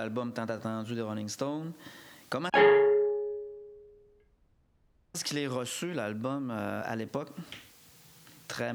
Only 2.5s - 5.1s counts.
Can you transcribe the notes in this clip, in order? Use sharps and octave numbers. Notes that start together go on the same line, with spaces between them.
G#4 A4 C#5 G#5